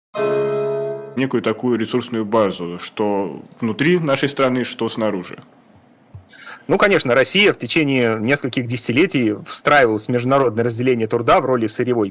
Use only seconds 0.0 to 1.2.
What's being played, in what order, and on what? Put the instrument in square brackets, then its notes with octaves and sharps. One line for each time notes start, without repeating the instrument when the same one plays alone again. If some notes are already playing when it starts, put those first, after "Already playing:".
[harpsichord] C#2 C#3 A3 D#5 C6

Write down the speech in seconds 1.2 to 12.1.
некую такую ресурсную базу, что внутри нашей страны, что снаружи? Ну, конечно, Россия в течение нескольких десятилетий встраивалась в международное разделение труда в роли сырьевой